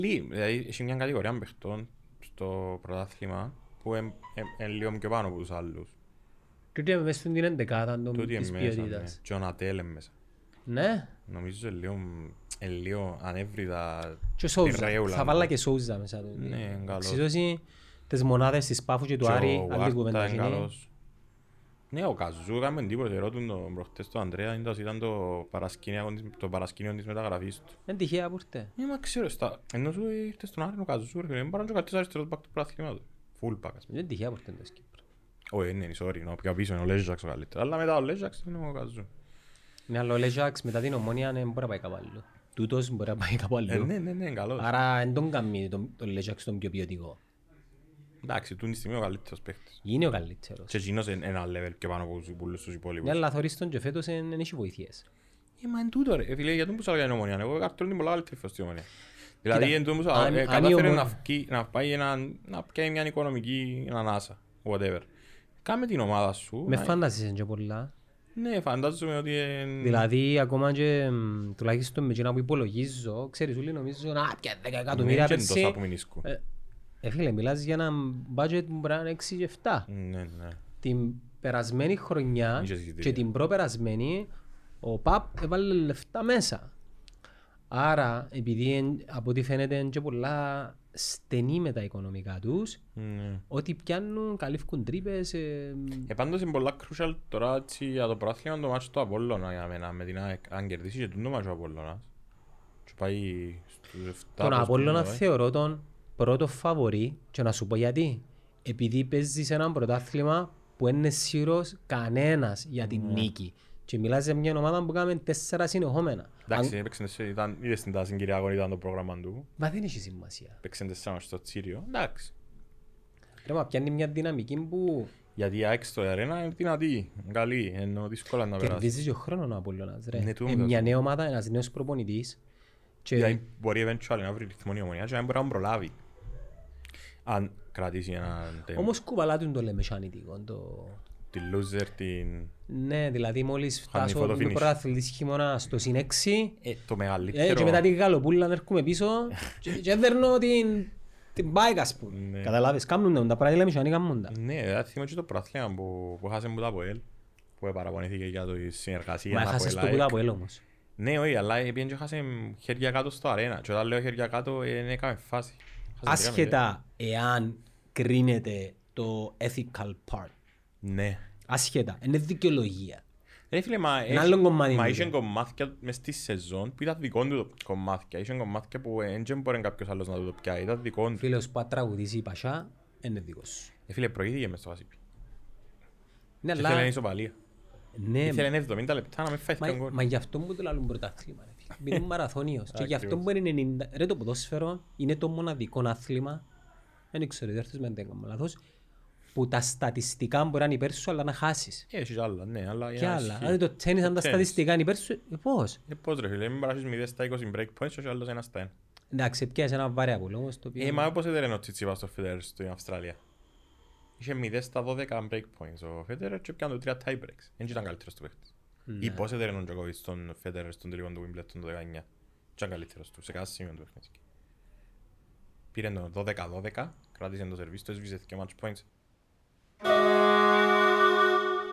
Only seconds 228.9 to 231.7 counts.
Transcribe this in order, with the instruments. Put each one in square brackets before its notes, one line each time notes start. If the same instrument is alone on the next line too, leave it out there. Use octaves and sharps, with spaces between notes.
[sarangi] G#3 [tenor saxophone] F#4 [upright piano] D#5 E5 [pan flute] D6